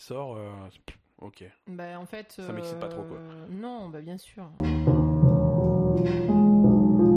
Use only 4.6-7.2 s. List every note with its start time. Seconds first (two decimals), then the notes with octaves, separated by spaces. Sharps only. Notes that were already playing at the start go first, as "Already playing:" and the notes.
Already playing: D#2
4.87 D#2
5.22 E1
5.58 F#3
5.93 F3
6.28 G#3
6.64 B1
6.99 F3